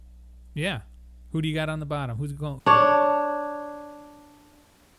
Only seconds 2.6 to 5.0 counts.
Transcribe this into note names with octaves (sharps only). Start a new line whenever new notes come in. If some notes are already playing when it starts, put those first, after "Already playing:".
D4 C#5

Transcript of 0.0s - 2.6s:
Yeah. Who do you got on the bottom? Who's going?